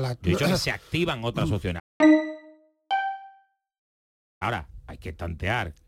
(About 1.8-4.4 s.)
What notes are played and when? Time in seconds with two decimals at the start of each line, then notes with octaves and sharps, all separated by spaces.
2.00 D#4 B6
2.91 G5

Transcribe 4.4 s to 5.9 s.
Ahora, hay que tantear.